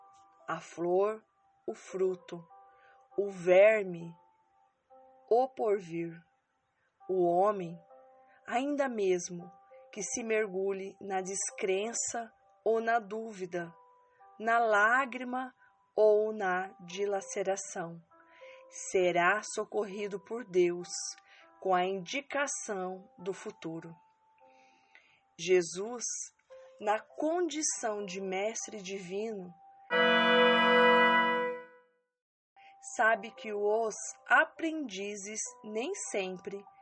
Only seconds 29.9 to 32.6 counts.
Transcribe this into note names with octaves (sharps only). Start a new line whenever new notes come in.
E3 F#3 A#3 E4 B4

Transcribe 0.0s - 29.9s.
a flor, o fruto, o verme, o porvir, o homem, ainda mesmo que se mergulhe na descrença ou na dúvida, na lágrima ou na dilaceração, será socorrido por Deus com a indicação do futuro. Jesus, na condição de mestre divino,